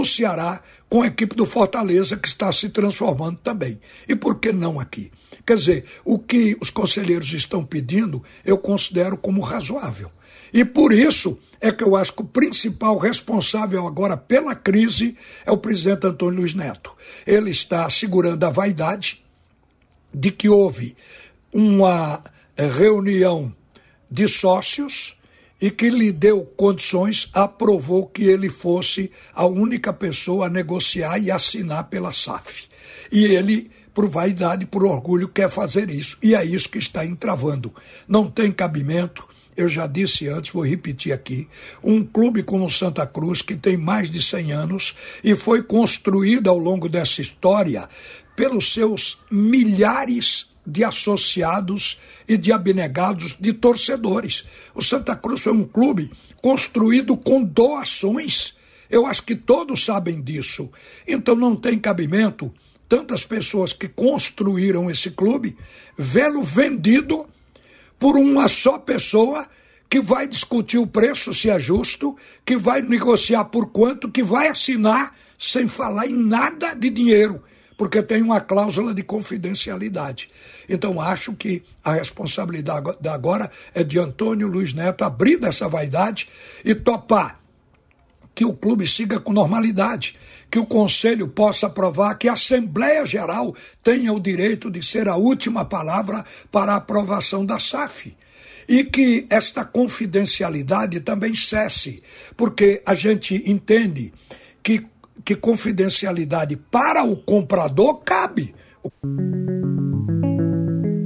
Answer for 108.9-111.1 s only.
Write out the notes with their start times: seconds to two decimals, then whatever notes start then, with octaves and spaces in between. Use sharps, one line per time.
109.04 C#3
109.18 F#3
109.33 F#3
109.48 F#3
109.63 C#3
109.78 C#3
109.93 G#2
110.09 E3
110.23 C#4
110.39 E3
110.53 E3
110.68 E3
110.84 G#3